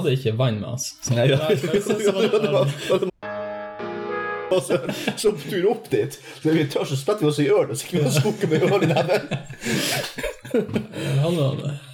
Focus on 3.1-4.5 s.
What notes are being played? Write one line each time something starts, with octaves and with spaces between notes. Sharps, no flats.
G#2 A4 D#5 G#5 G#6
A#2 F3 G#3 A#3
G#4 B4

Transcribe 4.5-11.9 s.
var, så, så på tur opp dit, så vi tør så spett vi oss i øl, og så gikk vi skukke med øl i neven. Vi hadde